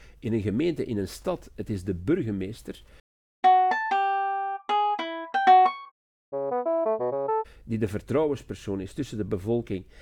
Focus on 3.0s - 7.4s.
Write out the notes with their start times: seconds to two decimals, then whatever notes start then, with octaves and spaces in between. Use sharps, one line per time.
3.44 F#4
3.71 A5
3.91 G4
4.69 G#4
4.99 E4
5.34 G5
5.47 F#4
5.66 C#6
6.32 C#3
6.51 B3
6.65 E4
6.86 A3
7.00 B2
7.12 C#3
7.28 A4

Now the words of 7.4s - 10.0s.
die de vertrouwenspersoon is tussen de bevolking